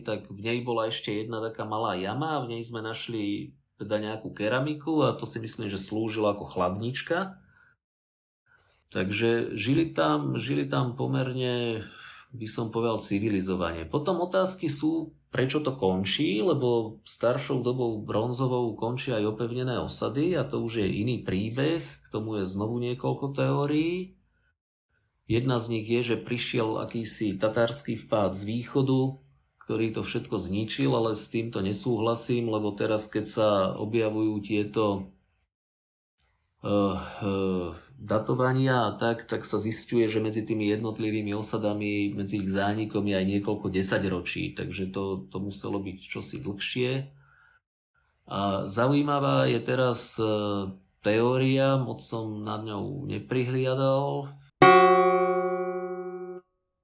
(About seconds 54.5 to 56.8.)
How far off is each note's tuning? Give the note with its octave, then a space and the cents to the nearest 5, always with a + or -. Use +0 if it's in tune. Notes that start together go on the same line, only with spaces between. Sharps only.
F#3 -45 F#4 +15